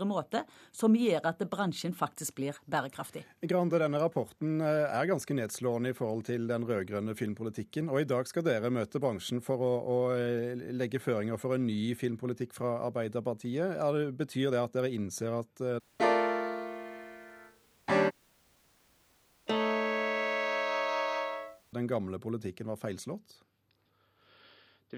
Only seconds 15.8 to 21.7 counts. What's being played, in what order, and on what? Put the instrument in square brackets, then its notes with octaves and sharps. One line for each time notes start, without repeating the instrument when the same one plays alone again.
[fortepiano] A3 F4 A4 A#4 D5
D#2 G3 C#4 D4
[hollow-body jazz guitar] A3 [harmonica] D#4 C#5 E5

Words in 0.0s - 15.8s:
måte, som gjør at bransjen faktisk blir bærekraftig? Grande, denne rapporten eh, er ganske nedslående i forhold til den rød-grønne filmpolitikken. Og i dag skal dere møte bransjen for å, å eh, legge føringer for en ny filmpolitikk fra Arbeiderpartiet. Det, betyr det at dere innser at eh,